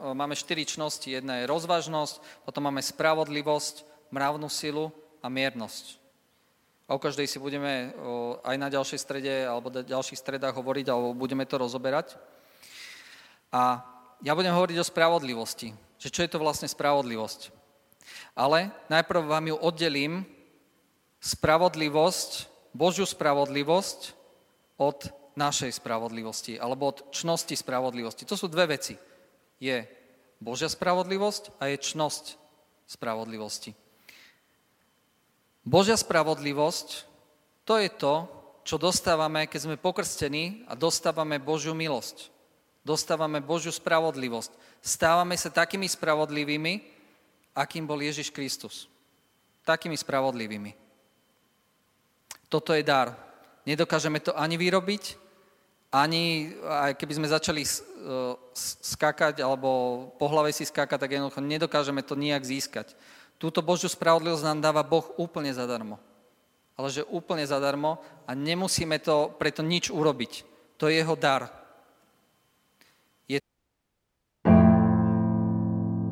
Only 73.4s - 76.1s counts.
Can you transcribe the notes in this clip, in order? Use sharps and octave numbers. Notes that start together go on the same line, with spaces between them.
F2 A2 G5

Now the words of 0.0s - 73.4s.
máme štyri čnosti. Jedna je rozvážnosť, potom máme spravodlivosť, mravnú silu a miernosť. O každej si budeme aj na ďalšej strede alebo na ďalších stredách hovoriť, alebo budeme to rozoberať. A ja budem hovoriť o spravodlivosti, že čo je to vlastne spravodlivosť. Ale najprv vám ju oddelím spravodlivosť, Božiu spravodlivosť od našej spravodlivosti alebo od čnosti spravodlivosti. To sú dve veci. Je Božia spravodlivosť a je čnosť spravodlivosti. Božia spravodlivosť to je to, čo dostávame, keď sme pokrstení a dostávame Božiu milosť. Dostávame Božiu spravodlivosť. Stávame sa takými spravodlivými, akým bol Ježiš Kristus. Takými spravodlivými. Toto je dar. Nedokážeme to ani vyrobiť, ani aj keby sme začali skákať alebo po hlave si skákať, tak jednoducho nedokážeme to nijak získať. Túto Božiu spravodlivosť nám dáva Boh úplne zadarmo. Ale že úplne zadarmo a nemusíme to preto nič urobiť. To je jeho dar. Je